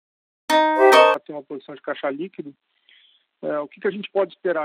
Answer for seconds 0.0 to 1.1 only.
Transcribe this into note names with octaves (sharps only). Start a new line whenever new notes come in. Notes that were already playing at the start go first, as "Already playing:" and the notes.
D#4
G4 C5 E5
D4 A#4 C5 D#5 A5 C#6